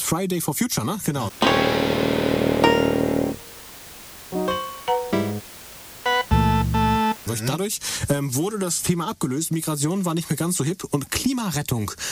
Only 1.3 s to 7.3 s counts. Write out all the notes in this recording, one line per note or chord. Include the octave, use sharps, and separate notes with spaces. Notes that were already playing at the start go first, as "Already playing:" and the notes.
D#1 A3 C4 C#4 G#4 C#5
A#4
F#3 D#4
C5 C#6 F#7
B4 F#5 A#5
G#2 G3 E4
B4 F#5
C#2 A#2 E3 A3
A3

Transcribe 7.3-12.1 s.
durch, dadurch ähm, wurde das Thema abgelöst. Migration war nicht mehr ganz so hip und Klimarettung,